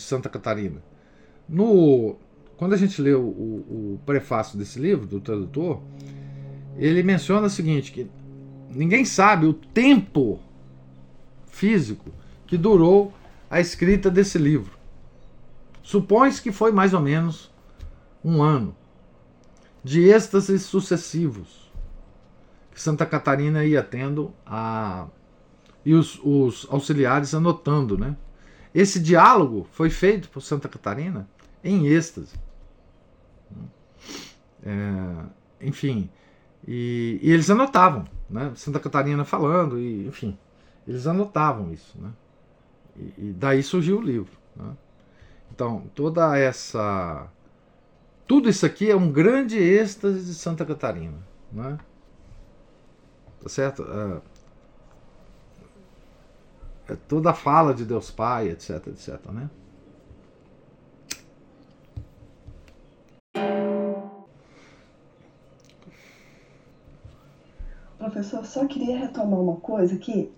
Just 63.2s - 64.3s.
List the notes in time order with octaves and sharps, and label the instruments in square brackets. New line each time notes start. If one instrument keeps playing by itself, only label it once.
[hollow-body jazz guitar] G3 G#3 F4 G4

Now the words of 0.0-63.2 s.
de Santa Catarina. No, quando a gente lê o, o, o prefácio desse livro do tradutor, ele menciona o seguinte: que ninguém sabe o tempo físico que durou a escrita desse livro. Supõe-se que foi mais ou menos um ano de êxtases sucessivos que Santa Catarina ia tendo a e os, os auxiliares anotando, né? Esse diálogo foi feito por Santa Catarina em êxtase. É, enfim, e, e, eles anotavam, né? Santa Catarina falando, e, enfim, eles anotavam isso, né? E, e daí surgiu o livro. Né? Então, toda essa. Tudo isso aqui é um grande êxtase de Santa Catarina. Né? Tá certo? É, é toda a fala de Deus Pai, etc, etc, né?